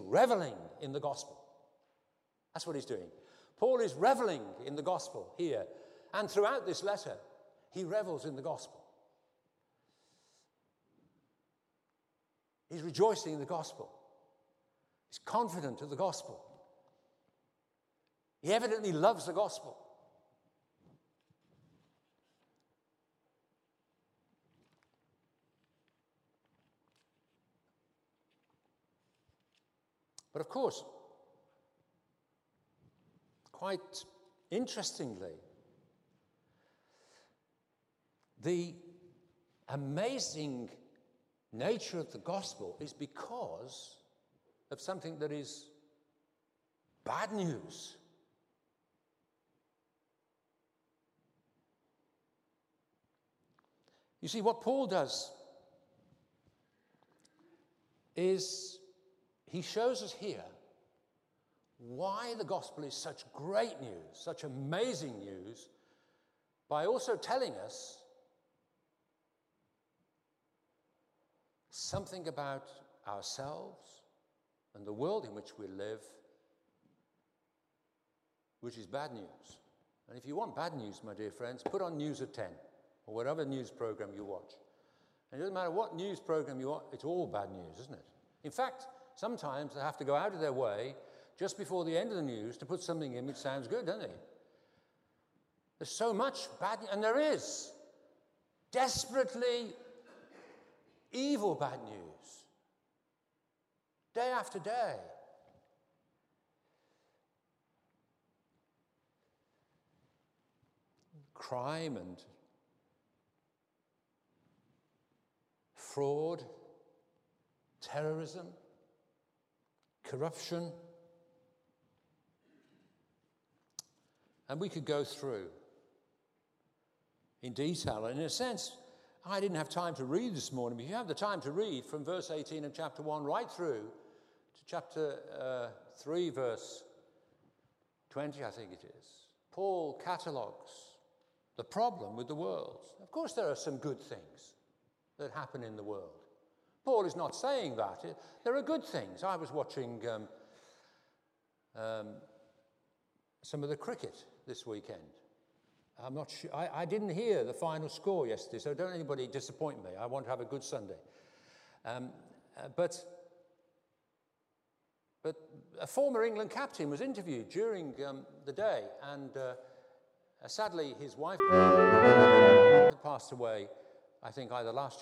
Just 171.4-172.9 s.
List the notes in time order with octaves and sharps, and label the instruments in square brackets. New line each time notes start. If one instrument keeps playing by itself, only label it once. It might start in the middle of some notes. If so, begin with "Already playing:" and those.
Already playing: [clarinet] G4
[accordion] F#2 F#3
[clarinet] A4
[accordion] A2 A3
[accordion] B2 B3 [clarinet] B4
[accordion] A2 A3
A2 A3
G2 G3
D3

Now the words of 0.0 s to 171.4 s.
reveling in the gospel. That's what he's doing. Paul is reveling in the gospel here. And throughout this letter, he revels in the gospel. He's rejoicing in the gospel. He's confident of the gospel. He evidently loves the gospel. But of course, quite interestingly, the amazing nature of the gospel is because of something that is bad news. You see, what Paul does is he shows us here why the gospel is such great news, such amazing news, by also telling us something about ourselves and the world in which we live, which is bad news. And if you want bad news, my dear friends, put on News at 10 or whatever news program you watch. And it doesn't matter what news program you watch, it's all bad news, isn't it? In fact, sometimes they have to go out of their way just before the end of the news to put something in which sounds good, don't they? There's so much bad, and there is desperately evil bad news, day after day. Crime and fraud, terrorism, corruption. And we could go through in detail. And in a sense, I didn't have time to read this morning, but if you have the time to read from verse 18 of chapter 1 right through to chapter uh, 3, verse 20, I think it is. Paul catalogues the problem with the world. Of course, there are some good things that happen in the world. Paul is not saying that. There are good things. I was watching um, um, some of the cricket this weekend. I'm not sure. I, I, didn't hear the final score yesterday, so don't anybody disappoint me. I want to have a good Sunday. Um, uh, but, but a former England captain was interviewed during um, the day, and uh, sadly, his wife